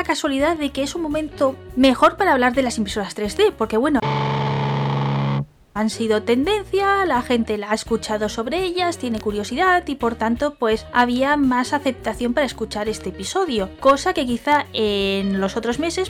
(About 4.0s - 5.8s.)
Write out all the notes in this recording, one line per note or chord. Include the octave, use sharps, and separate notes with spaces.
C#2 A4